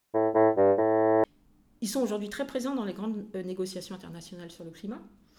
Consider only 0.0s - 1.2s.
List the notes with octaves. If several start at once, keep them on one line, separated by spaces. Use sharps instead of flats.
A2
A2
G2
A2